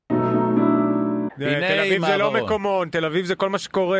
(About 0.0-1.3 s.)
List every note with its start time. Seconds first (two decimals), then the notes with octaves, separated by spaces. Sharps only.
0.10 B2 F#3 A3 D#4
0.34 D#4
0.56 D4 E4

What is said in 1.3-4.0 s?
הנה תל אביב זה לא. מקומון, תל אביב זה כל מה שקורה.